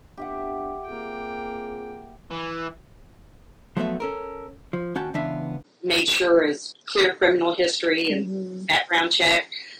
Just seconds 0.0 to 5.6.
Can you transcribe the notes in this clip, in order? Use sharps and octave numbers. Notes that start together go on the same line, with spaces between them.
F2 B3 D4 G4 E5 F#5
A#3 C4 F4 G#4 G5
E3
F3 F#3 A3 B3 E5
C#4 A4 A#4
F3
D#2 C#4 F#4 G5 A5
C#2 E3 B3 D4 E5 F5